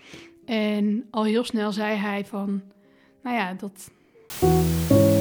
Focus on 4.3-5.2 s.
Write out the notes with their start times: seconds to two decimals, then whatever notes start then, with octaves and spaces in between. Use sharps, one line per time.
4.42 E2 E3 F#4
4.90 G#2 E3 C#4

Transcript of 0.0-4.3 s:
En al heel snel zei hij van, nou ja, dat,